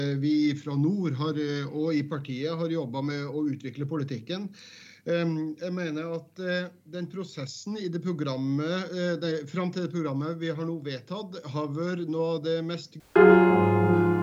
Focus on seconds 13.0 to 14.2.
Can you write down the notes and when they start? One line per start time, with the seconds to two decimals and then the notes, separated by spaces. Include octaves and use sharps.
13.15 F#3 F4 G#4
13.49 G#2
13.81 F3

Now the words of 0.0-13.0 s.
vi fra nord har, og i partiet har jobba med å utvikle politikken. Um, jeg mener at den prosessen i det programmet, det, fram til det programmet vi har nå vedtatt, har vært noe av det mest